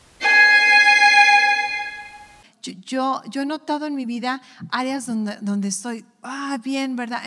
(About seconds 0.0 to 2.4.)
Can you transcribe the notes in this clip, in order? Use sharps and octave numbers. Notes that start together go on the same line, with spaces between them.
G#5 C7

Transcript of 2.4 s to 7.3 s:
yo, yo he notado en mi vida áreas donde, donde estoy ah, bien, ¿verdad?